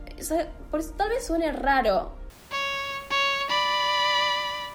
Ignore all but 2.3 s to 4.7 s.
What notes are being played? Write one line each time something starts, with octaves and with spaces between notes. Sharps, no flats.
C#5
C#5
D5 B5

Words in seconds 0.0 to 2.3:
por eso tal vez suene raro,